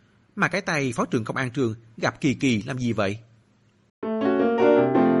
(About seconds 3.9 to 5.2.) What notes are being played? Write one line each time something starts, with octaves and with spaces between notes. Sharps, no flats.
A3
C#4 F#4
A#3
D4 F#4 A#4
C3
F3 A3 C4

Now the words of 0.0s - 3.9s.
Mà cái tay phó trưởng công an trường gặp Kỳ Kỳ làm gì vậy?